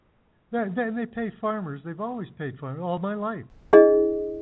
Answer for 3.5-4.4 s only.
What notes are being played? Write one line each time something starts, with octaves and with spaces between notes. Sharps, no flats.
D4 E4 G#4 D#5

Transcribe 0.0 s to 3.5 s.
They, they, they pay farmers. They've always paid farmers all my life.